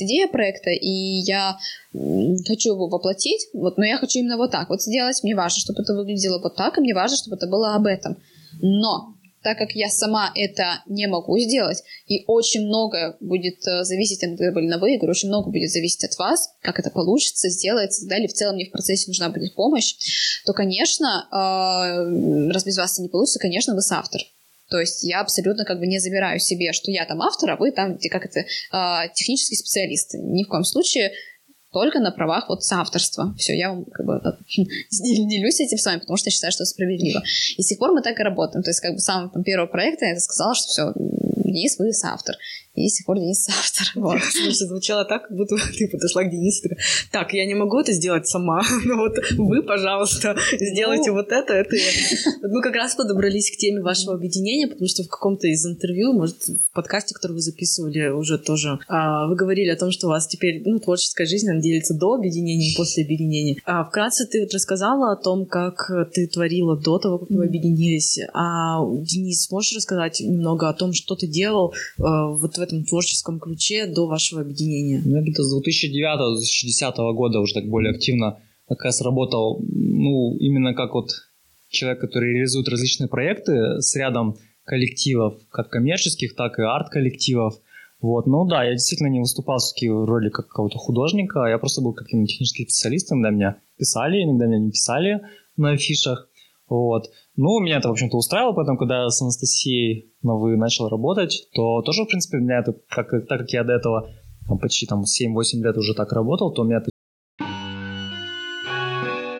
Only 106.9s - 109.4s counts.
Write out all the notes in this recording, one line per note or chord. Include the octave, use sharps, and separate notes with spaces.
G2 G3 D4 G#5 A#5 F#6
F#6
F4
C3 F#4 G4 G#5
B3 D4 D5